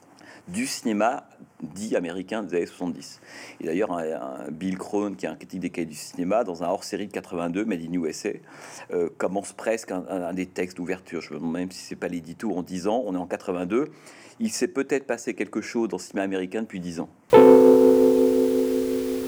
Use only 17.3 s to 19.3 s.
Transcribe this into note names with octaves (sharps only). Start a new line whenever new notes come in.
C4 F#4 A4 B4